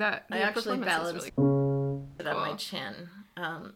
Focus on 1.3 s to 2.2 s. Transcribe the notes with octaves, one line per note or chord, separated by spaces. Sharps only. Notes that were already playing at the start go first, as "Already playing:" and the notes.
C#3 C#4